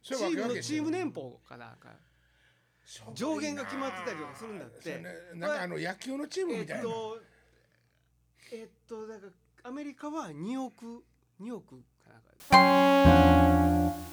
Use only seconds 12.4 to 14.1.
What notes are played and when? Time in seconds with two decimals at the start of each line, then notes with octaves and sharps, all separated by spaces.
12.52 F#3 C#4 G5 C6
13.05 E2 F3 D4 F#5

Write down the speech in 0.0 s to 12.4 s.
チそれームのチームね年俸かなんか。上限が決まってたりとかするんだって。なんかあの野球のチームえみたいな。っとえっとだから アメリカは2億 2億かなんか。